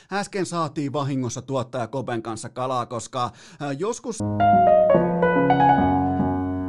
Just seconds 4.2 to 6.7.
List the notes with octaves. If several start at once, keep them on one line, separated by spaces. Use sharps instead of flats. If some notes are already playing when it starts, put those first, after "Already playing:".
Already playing: G#2
F5
F#3
D#5
C#5
F3 B4
B4
C#3
F#5
G#5
F#5
F#2
F#2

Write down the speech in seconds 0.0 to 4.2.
äsken saatiin vahingossa tuottaja Kopen kanssa kalaa, koska joskus